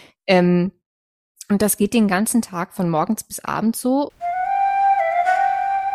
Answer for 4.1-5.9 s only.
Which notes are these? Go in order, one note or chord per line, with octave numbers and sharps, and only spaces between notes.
F5
F#5
G5
E5
F5
F#5
G5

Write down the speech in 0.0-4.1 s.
ähm, und das geht den ganzen Tag von morgens bis abends so.